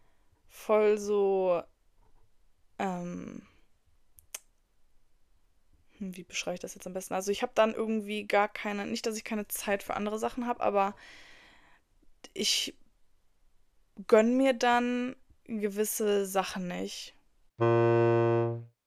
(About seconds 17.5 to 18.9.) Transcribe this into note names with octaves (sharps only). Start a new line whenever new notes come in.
A#2